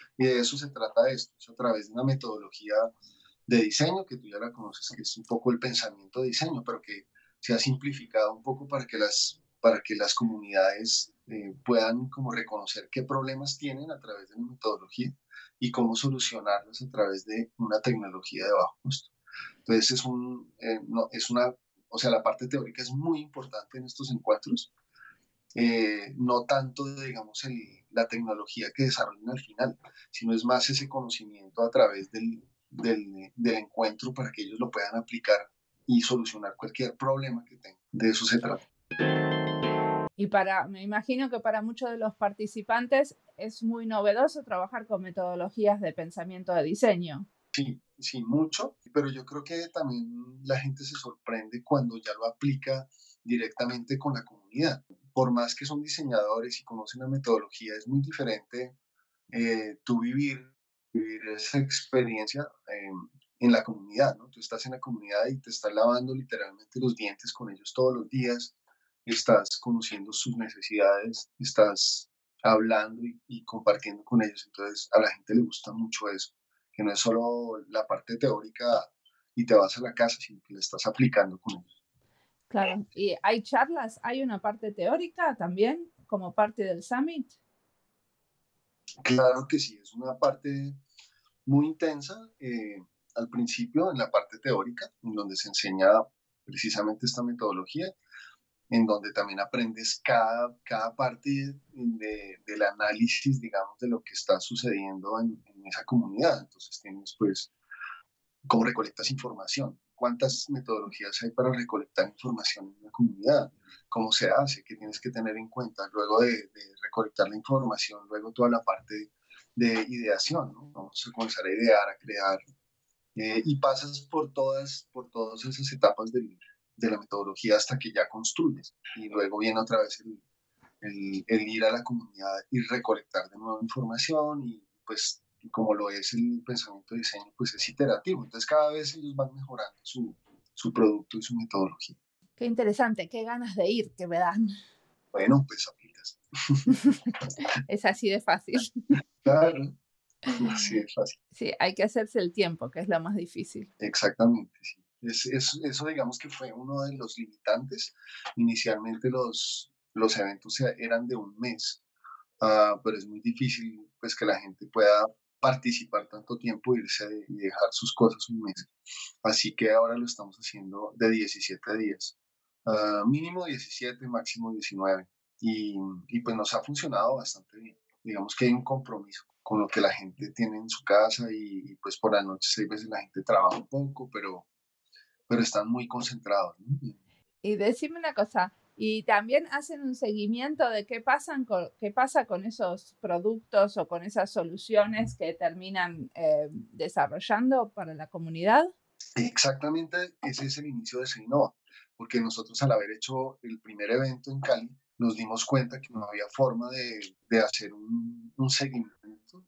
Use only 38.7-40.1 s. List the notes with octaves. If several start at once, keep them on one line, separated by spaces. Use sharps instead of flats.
G#5
D#3 F#3 A3 C4 A5
C6
A5
C6
C6
D#3 F#3 A3 C4 C6